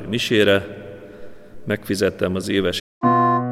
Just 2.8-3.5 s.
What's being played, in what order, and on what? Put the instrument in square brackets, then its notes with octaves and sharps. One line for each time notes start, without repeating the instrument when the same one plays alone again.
[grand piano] B2 [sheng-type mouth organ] F4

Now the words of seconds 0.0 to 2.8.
misére, megfizettem az éves